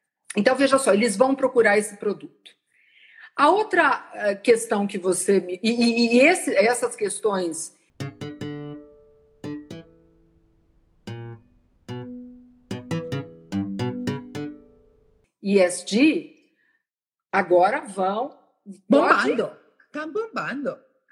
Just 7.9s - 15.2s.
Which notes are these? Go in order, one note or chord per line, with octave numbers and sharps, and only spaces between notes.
C#3
D3
D3
D3
E3
A#2
B2
B2
E3
C#3
G2
B2
C#3
D3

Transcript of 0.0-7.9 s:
Então, veja só, eles vão procurar esse produto. A outra eh, questão que você me. E, e esse, essas questões